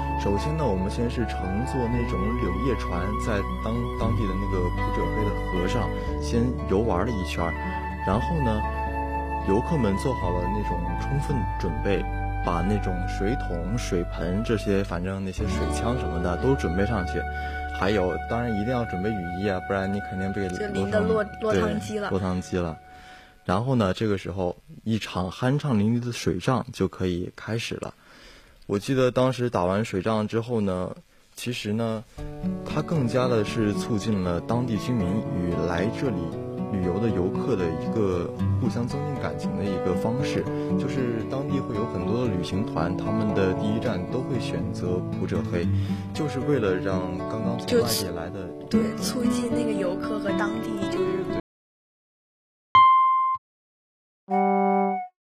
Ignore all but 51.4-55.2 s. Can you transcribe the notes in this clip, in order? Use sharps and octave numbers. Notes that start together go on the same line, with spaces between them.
C6
G3 F#5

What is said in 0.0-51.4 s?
首先呢，我们先是乘坐那种柳叶船，在当当地的那个普者黑的河上先游玩了一圈然后呢，游客们做好了那种充分准备，把那种水桶、水盆这些，反正那些水枪什么的都准备上去。还有，当然一定要准备雨衣啊，不然你肯定被淋得落落汤鸡了。落汤鸡了。然后呢，这个时候一场酣畅淋漓的水仗就可以开始了。我记得当时打完水仗之后呢，其实呢，它更加的是促进了当地居民与来这里旅游的游客的一个互相增进感情的一个方式。就是当地会有很多的旅行团，他们的第一站都会选择普者黑，就是为了让刚刚从外地来的对促进那个游客和当地就是